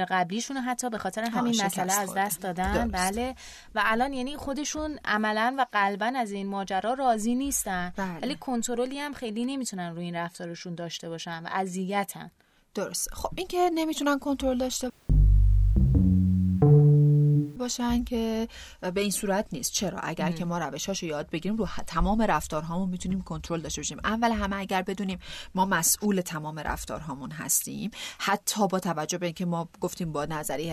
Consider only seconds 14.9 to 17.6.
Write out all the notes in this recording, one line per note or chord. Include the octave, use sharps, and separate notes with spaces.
G1
C2
F#2
D3